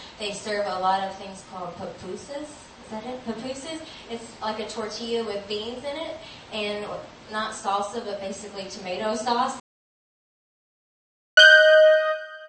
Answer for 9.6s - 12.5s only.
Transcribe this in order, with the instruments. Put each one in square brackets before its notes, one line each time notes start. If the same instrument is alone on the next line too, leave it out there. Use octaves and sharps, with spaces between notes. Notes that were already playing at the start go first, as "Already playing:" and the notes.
[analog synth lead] D#5 [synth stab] F#6 G6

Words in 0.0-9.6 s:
they serve a lot of things called pupusas. Is that it? Pupusas. It's like a tortilla with beans in it, and not salsa, but basically tomato sauce